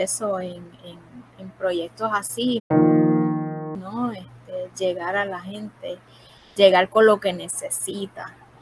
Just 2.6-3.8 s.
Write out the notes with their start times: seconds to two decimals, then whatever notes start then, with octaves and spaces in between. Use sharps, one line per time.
2.70 D#3 F3 A#3 F4 A#4 D#5